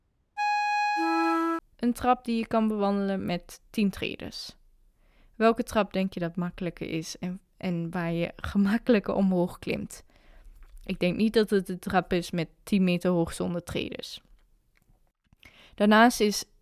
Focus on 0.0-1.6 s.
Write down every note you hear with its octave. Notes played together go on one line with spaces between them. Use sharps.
G#5
E4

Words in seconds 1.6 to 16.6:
een trap die je kan bewandelen met 10 tredes. Welke trap denk je dat makkelijker is en, en waar je gemakkelijker omhoog klimt? Ik denk niet dat het de trap is met 10 meter hoog zonder traders. Daarnaast is